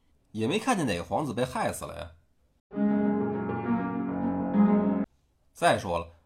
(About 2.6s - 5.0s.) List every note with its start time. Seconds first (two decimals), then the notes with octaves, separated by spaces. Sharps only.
2.75 C#3 G#3
2.91 F#2
3.05 F#2
3.20 A#2
3.35 F#3
3.49 A#2
3.64 F#3 A#3
3.79 C#3
3.94 C#3
4.08 F#1
4.24 F#2
4.39 F#1
4.54 F#3 G#3
4.68 F#2
4.83 C#4